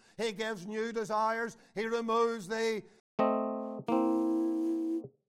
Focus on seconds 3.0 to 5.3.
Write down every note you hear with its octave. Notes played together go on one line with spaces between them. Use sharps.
A3 C4 D#5
A#3 C4 E4